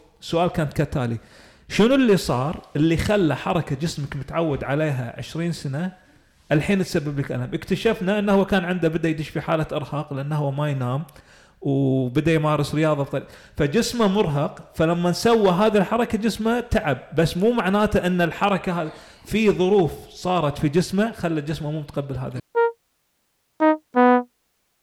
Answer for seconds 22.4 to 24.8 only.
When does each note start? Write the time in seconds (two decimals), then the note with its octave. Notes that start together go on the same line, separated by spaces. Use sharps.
22.56 A#4
23.60 D#4
23.96 B3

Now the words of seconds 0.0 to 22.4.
السؤال كانت كالتالي شنو اللي صار؟ اللي خلى حركة جسمك متعود عليها 20 سنة الحين تسبب لك ألم. اكتشفنا إنه هو كان عنده بدأ يدش في حالة إرهاق لأنه هو ما ينام وبدأ يمارس رياضة. بطريقة فجسمه مرهق فلما سوى هذه الحركة جسمه تعب. بس مو معناته إن الحركة هذه في ظروف صارت في جسمه خلت جسمه مو متقبل هذا.